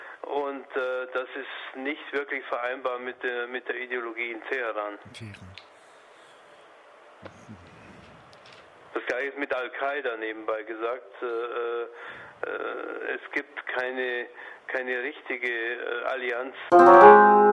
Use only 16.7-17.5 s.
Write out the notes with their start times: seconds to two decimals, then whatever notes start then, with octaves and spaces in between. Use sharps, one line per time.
16.72 F3
16.79 C4
16.86 F#3
16.93 G4
17.01 G#3